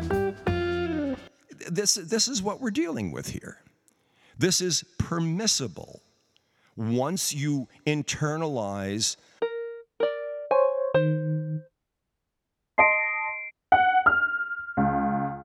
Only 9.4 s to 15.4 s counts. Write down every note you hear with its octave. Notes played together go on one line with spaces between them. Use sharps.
A#4
A#4 D5
C5 C#5 G#5
D#3 C5
D#5 A5 C6 C7 D7
F#5
F6
C#2